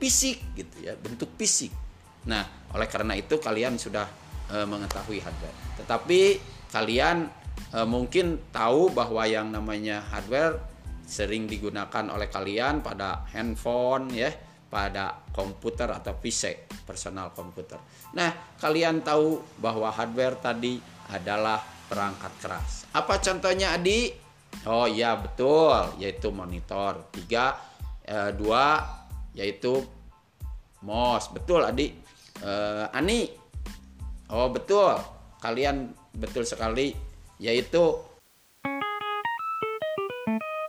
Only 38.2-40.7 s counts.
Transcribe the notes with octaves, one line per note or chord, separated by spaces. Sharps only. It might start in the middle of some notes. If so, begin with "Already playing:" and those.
C#4
G#4
G#4
A#5
E6
A4
D#5
G4
B4
A3
D#5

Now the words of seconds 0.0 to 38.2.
fisik gitu ya, bentuk fisik. Nah, oleh karena itu kalian sudah e, mengetahui hardware. Tetapi kalian e, mungkin tahu bahwa yang namanya hardware sering digunakan oleh kalian pada handphone ya, pada komputer atau PC, personal komputer. Nah, kalian tahu bahwa hardware tadi adalah perangkat keras. Apa contohnya Adi? Oh iya betul, yaitu monitor. Tiga, e, dua, yaitu mouse. Betul Adi. Ani, Oh betul, kalian betul sekali, yaitu